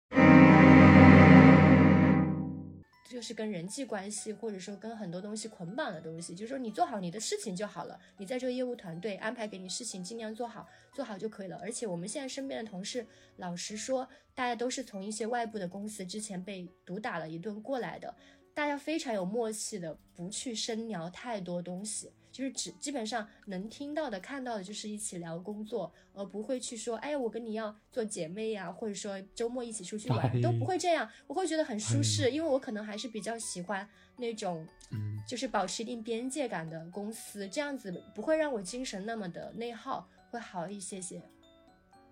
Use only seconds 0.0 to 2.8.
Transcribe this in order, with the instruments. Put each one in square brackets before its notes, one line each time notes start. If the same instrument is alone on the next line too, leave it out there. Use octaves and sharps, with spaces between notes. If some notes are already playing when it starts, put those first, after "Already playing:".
[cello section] F#2 D#3 G3 G#3 B3 C4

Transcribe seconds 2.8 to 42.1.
就是跟人际关系，或者说跟很多东西捆绑的东西，就是说你做好你的事情就好了。你在这个业务团队安排给你事情，尽量做好，做好就可以了。而且我们现在身边的同事，老实说，大家都是从一些外部的公司之前被毒打了一顿过来的，大家非常有默契的，不去深聊太多东西。就是只基本上能听到的、看到的，就是一起聊工作，而不会去说，哎，我跟你要做姐妹呀，或者说周末一起出去玩，都不会这样。我会觉得很舒适，因为我可能还是比较喜欢那种，嗯，就是保持一定边界感的公司，这样子不会让我精神那么的内耗，会好一些些。